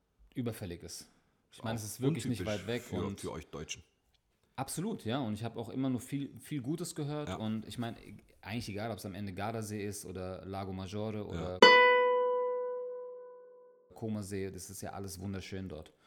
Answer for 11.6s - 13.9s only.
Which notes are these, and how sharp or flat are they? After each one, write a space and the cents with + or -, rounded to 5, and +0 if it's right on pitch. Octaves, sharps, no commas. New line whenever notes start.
B4 +10